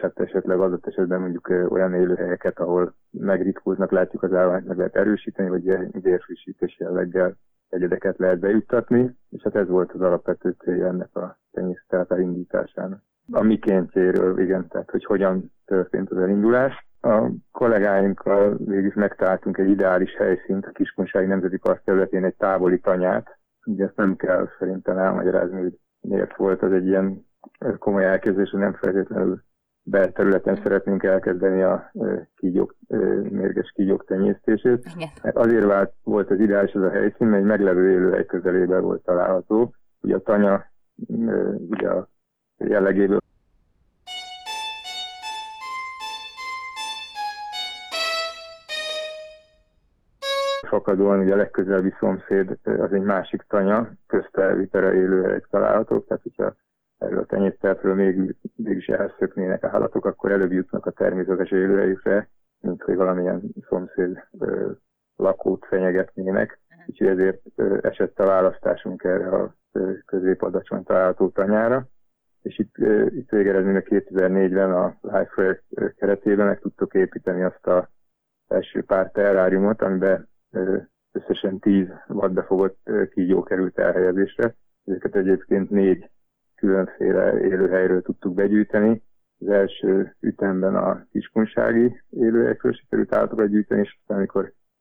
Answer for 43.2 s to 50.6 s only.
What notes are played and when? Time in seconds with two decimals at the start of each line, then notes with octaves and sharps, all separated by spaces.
44.07 F#5
44.46 A5
44.85 F#5
45.23 A5
45.61 C6
46.00 A5
46.38 C6
46.77 A5
47.15 G#5
47.53 F#5
47.92 E5
48.69 D#5
50.22 C#5